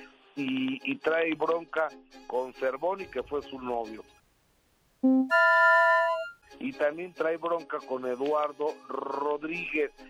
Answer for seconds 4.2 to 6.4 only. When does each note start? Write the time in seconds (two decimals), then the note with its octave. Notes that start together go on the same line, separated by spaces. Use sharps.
5.03 C4
5.31 E5 B5 F6 A6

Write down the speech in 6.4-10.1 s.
y también trae bronca con Eduardo Rodríguez.